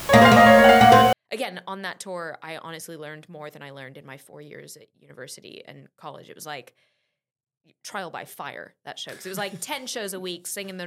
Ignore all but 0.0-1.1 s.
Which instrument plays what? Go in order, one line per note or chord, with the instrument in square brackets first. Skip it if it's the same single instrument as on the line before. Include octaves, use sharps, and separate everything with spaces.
[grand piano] C#5
[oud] A#3 [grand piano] D#5
[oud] C4 [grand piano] F5
[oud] A#3 [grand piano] D#5
[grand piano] C#5
C#5
F#5
F5
[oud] A#3 [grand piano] F#5
[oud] C4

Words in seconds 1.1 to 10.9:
again, on that tour, I honestly learned more than I learned in my four years at university and college. It was like trial by fire, that show because it was like 10 shows a week, singing the